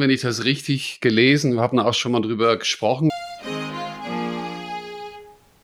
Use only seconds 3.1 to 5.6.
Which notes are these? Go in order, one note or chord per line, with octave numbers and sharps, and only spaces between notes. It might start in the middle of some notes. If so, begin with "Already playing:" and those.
Already playing: F5
D#3 G#3 C4 D#5
F4
F3 A#3 D4 G#4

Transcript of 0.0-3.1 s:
wenn ich das richtig gelesen, wir haben auch schon mal drüber gesprochen